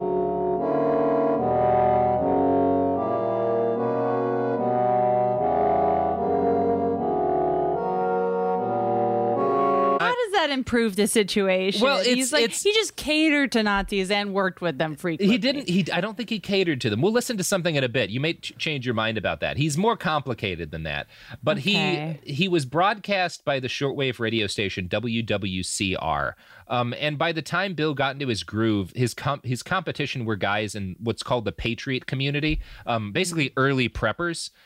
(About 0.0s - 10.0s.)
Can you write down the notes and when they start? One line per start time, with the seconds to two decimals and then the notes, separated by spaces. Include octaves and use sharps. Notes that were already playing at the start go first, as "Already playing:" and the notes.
Already playing: D2 C#3 F#3
0.54 D3 A#3 C#4 E4
1.35 E2 B2 G3 B3
2.15 F#2 C#3 F#3
2.95 A#2 G3 A#3 E4 G4
3.74 B2 A#3 C#4 F#4 B4
4.55 B2 G3 B3
5.34 E2 C#3 E3 G3 B3
6.14 F#2 C#3 G3 A#3
6.94 D2 C#3 E3 B3
7.74 F#3 B3 F#4 A#4
8.54 A#2 G3 B3
9.34 C#3 G3 C#4 F#4 C#5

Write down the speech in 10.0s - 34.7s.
how does that improve the situation? Well, it's- he's like he just catered to Nazis and worked with them frequently. He didn't. He. I don't think he catered to them. We'll listen to something in a bit. You may ch- change your mind about that. He's more complicated than that. But Okay. he he was broadcast by the shortwave radio station WWCR. Um, and by the time Bill got into his groove, his comp his competition were guys in what's called the Patriot community, um, basically early preppers,